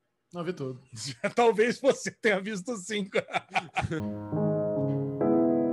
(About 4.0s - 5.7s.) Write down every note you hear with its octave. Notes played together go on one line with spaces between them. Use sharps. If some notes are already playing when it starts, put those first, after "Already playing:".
Already playing: G#2
D#3 G#3
C#3
G#3 B3 E4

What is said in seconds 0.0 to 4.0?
Não vi tudo. talvez você tenha visto cinco.